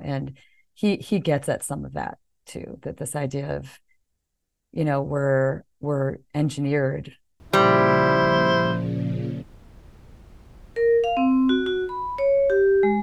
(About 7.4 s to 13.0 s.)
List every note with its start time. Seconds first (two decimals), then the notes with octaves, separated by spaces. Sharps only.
7.53 A#2 C#3 F3 G3 E4 C5
10.76 A#4
11.04 F5
11.17 C4
11.49 F#4
11.66 F#4
11.89 B5
12.18 C#5
12.50 G4
12.83 G#3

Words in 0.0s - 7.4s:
And he he gets at some of that too that this idea of you know we're we're engineered